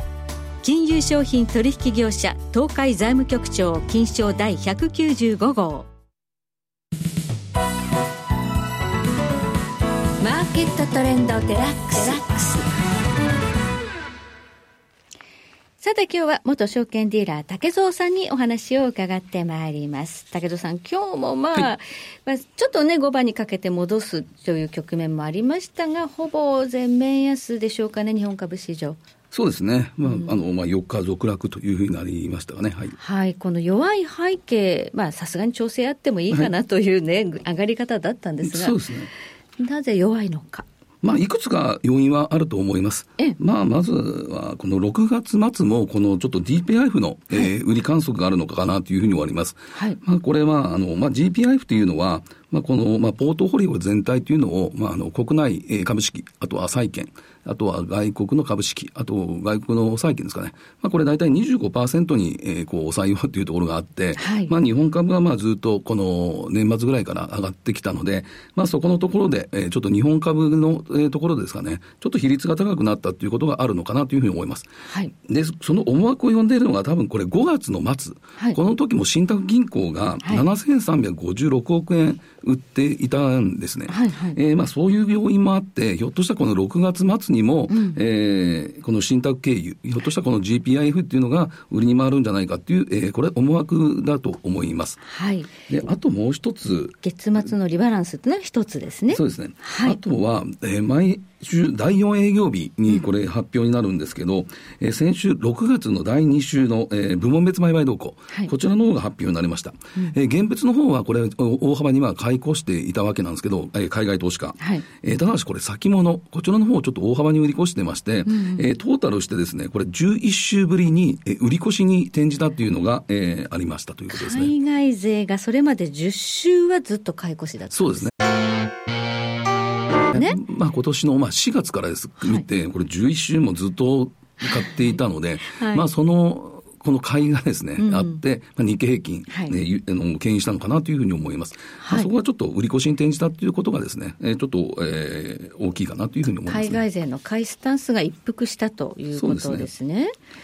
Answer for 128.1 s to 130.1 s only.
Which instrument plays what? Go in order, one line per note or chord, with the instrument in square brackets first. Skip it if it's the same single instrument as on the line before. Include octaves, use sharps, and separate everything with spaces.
[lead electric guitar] A2 [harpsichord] F4 F#4 A#4 [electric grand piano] C5 F#5
[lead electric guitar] A#2
[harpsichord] G4
[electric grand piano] D#3 A3 D#4 [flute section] D4 F#4 C5